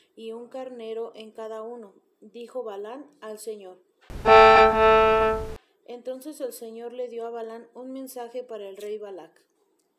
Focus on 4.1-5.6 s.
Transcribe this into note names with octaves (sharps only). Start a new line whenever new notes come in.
A3 G5
A3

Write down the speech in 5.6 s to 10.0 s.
Entonces el Señor le dio a Balán un mensaje para el rey Balac.